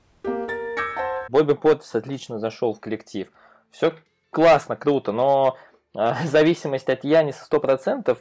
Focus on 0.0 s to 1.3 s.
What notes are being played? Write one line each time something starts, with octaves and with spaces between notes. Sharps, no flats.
A#3 G4
A#4 A6
D6 E6 G6 G#6 A#6 C#7
C5 F#5 A5